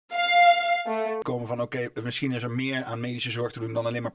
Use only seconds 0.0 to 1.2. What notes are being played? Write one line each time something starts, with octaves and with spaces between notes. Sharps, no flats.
F5
A3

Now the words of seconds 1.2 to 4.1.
komen van: oké, misschien is er meer aan medische zorg te doen dan alleen maar